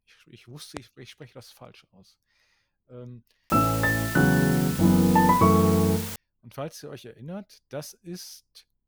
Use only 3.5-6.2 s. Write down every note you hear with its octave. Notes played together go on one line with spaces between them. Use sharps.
A1 A2 E3 C#4 E6
A6
E1 E2 C#3 F#3 F#6
F#1 F#2 E3 B3
A5
B5
F#2 E3 A3 C#6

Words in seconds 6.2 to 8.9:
und falls ihr euch erinnert, das ist